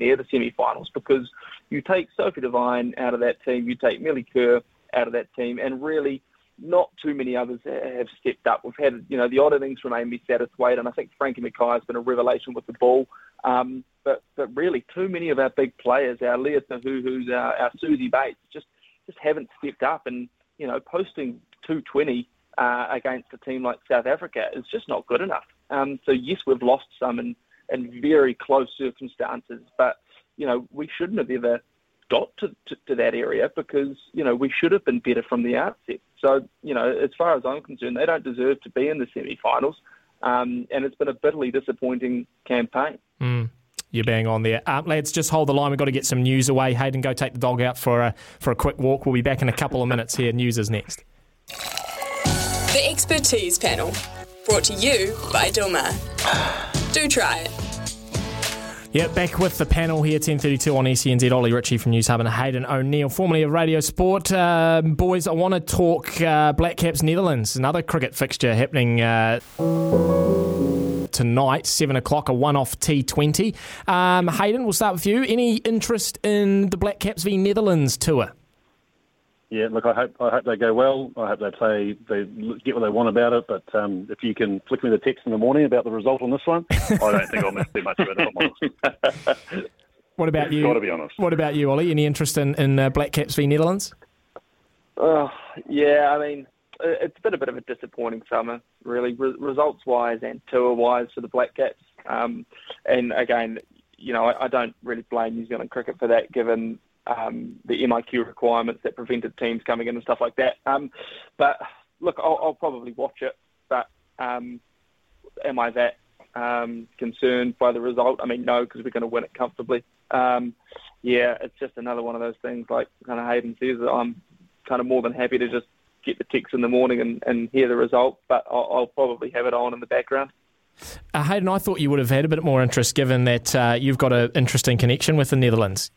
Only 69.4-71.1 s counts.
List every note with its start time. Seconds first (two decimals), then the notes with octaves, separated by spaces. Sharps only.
69.59 E3 C#5
69.76 C#5
69.92 F2 B4
70.09 C#5
70.25 G3
70.59 C#3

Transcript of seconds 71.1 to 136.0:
tonight, 7 o'clock, a one-off T20. Um, Hayden, we'll start with you. Any interest in the Black Caps v Netherlands tour? Yeah, look, I hope I hope they go well. I hope they play, they get what they want about it. But um, if you can flick me the text in the morning about the result on this one, I don't think I'll miss too much of it. If I'm honest. What about you? Gotta be honest. What about you, Ollie? Any interest in, in uh, Black Caps v Netherlands? Oh, yeah, I mean, it- it's been a bit of a disappointing summer, really, re- results-wise and tour-wise for the Black Caps. Um, and again, you know, I, I don't really blame New Zealand cricket for that, given um, the MIQ requirements that prevented teams coming in and stuff like that. Um, but look, I'll, I'll probably watch it, but um, am I that um, concerned by the result? I mean, no, because we're going to win it comfortably. Um, yeah, it's just another one of those things, like kind of Hayden says, that I'm kind of more than happy to just get the text in the morning and, and hear the result, but I'll, I'll probably have it on in the background. Uh, Hayden, I thought you would have had a bit more interest given that uh, you've got an interesting connection with the Netherlands.